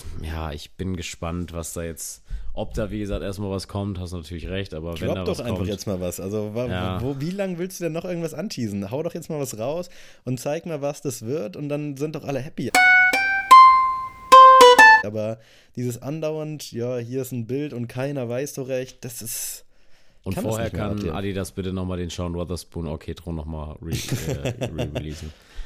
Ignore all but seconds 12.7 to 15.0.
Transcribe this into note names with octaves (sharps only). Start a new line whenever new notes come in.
F#5
G5
C6
C5
B4
A5